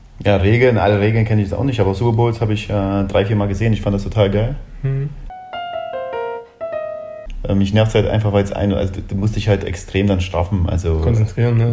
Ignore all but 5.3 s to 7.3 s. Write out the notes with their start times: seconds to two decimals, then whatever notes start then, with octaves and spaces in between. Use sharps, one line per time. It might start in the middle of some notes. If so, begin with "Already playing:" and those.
Already playing: F#5
5.53 F5
5.73 E5
5.93 C5
6.13 A#4
6.61 E5
6.72 D#5